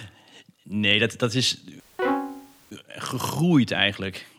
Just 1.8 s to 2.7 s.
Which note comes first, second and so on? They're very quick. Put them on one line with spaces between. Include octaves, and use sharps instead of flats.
F#4 B4 C4 C#4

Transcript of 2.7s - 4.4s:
gegroeid eigenlijk.